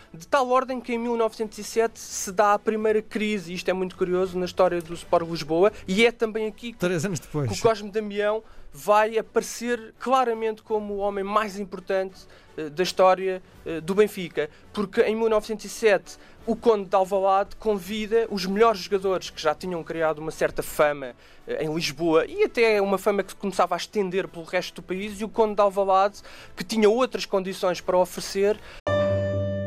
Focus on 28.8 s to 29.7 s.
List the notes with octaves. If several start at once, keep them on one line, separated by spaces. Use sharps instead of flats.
G2 D5
G2
G2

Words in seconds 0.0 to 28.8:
De tal ordem que em 1907 se dá a primeira crise, isto é muito curioso na história do Sport Lisboa, e é também aqui Três anos depois. que o Cosme Damião vai aparecer claramente como o homem mais importante uh, da história uh, do Benfica, porque em 1907 o Conde de Alvalade convida os melhores jogadores que já tinham criado uma certa fama eh, em Lisboa e até uma fama que começava a estender pelo resto do país e o Conde de Alvalade, que tinha outras condições para oferecer,